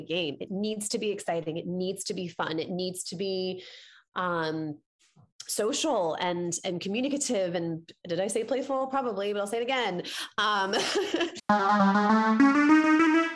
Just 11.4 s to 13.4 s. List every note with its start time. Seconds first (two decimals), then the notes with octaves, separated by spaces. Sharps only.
11.49 G#3
11.59 G3
11.69 G#3
11.80 G3
11.95 G#3
12.09 A3
12.40 C#4
12.55 D4
12.69 D#4
12.84 D#4
12.99 E4
13.07 D#4
13.14 E4